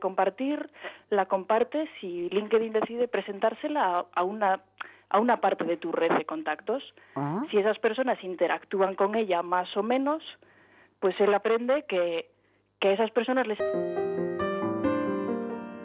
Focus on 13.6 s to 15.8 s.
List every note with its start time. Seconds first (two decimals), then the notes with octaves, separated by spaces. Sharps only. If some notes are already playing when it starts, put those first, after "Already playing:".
Already playing: G4 D#5
13.74 F3
13.96 G4
14.18 F3
14.39 G3 D5
14.62 A2
14.84 D4 C5
15.06 G3
15.28 A#3
15.50 A#4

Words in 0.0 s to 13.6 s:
compartir, la compartes y LinkedIn decide presentársela a, a una a una parte de tu red de contactos. Ah. Si esas personas interactúan con ella más o menos, pues él aprende que, que a esas personas les